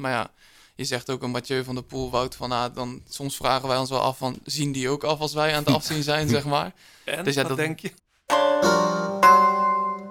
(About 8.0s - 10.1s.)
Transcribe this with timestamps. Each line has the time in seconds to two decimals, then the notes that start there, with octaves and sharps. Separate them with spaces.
8.30 C#3 D4 C#5 C6
8.63 F3 G3 F#4 A#4
9.23 F#3 C5 C6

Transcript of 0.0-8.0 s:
Maar ja, je zegt ook een Mathieu van der Poel, Wout van Aert... Dan soms vragen wij ons wel af van... Zien die ook af als wij aan het afzien zijn, zeg maar? En, Dus ja, wat dat- denk je?